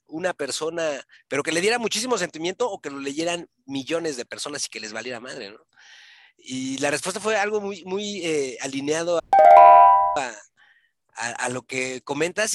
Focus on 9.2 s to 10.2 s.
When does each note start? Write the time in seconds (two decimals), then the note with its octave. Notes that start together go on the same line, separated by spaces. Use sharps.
9.33 G5
9.39 D#5
9.45 F5
9.51 G5
9.57 B5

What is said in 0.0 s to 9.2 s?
una persona, pero que le diera muchísimo sentimiento o que lo leyeran millones de personas y que les valiera madre, ¿no? Y la respuesta fue algo muy, muy eh, alineado